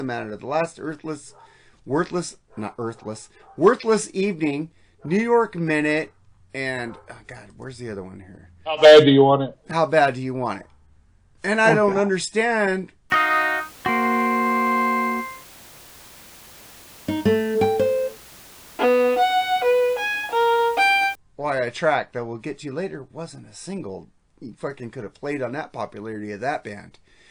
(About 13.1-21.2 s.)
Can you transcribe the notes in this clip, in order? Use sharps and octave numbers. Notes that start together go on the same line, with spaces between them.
D#4 F#4 D#5 F5
A#3 F#4 C5
D#4
A3
G5
C5
B3
F#5
B4
G#5
A#4
G5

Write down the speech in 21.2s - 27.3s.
why a track that we'll get to later wasn't a single. You fucking could have played on that popularity of that band.